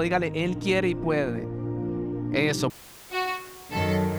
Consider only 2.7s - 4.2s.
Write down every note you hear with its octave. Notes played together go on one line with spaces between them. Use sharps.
F#4
F#2 D#3 F#3 A4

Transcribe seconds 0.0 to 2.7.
dígale, Él quiere y puede. Eso,